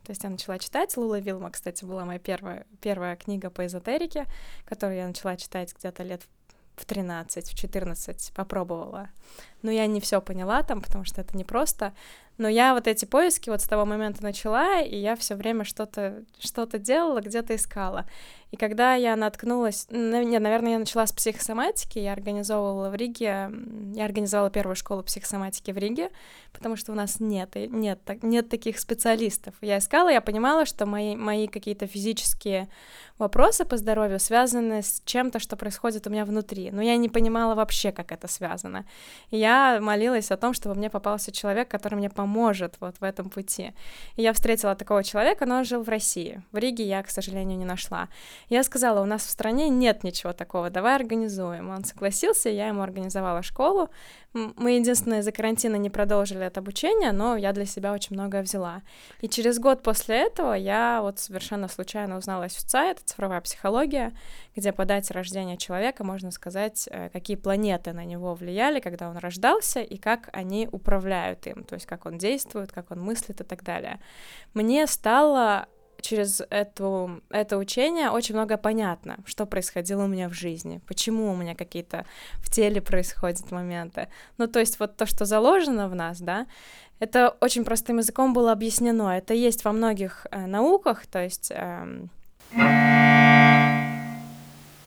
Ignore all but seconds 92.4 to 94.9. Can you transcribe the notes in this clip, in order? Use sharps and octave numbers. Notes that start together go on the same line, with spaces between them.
D3 A#3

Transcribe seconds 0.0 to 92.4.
То есть я начала читать. Лула Вилма, кстати, была моя первая, первая книга по эзотерике, которую я начала читать где-то лет в 13, в 14 попробовала. Но я не все поняла там, потому что это непросто. Но я вот эти поиски вот с того момента начала, и я все время что-то что делала, где-то искала. И когда я наткнулась, нет, наверное, я начала с психосоматики, я организовывала в Риге, я организовала первую школу психосоматики в Риге, потому что у нас нет, нет, нет таких специалистов. Я искала, я понимала, что мои, мои какие-то физические вопросы по здоровью связаны с чем-то, что происходит у меня внутри, но я не понимала вообще, как это связано. И я молилась о том, чтобы мне попался человек, который мне поможет вот в этом пути. И я встретила такого человека, но он жил в России. В Риге я, к сожалению, не нашла. Я сказала, у нас в стране нет ничего такого, давай организуем. Он согласился, я ему организовала школу. Мы единственное за карантина не продолжили это обучение, но я для себя очень многое взяла. И через год после этого я вот совершенно случайно узнала СУЦА, это цифровая психология, где по дате рождения человека можно сказать, э, какие планеты на него влияли, когда он рождался, и как они управляют им, то есть как он действует, как он мыслит и так далее. Мне стало через эту, это учение очень много понятно, что происходило у меня в жизни, почему у меня какие-то в теле происходят моменты. Ну, то есть вот то, что заложено в нас, да, это очень простым языком было объяснено. Это есть во многих э, науках, то есть э,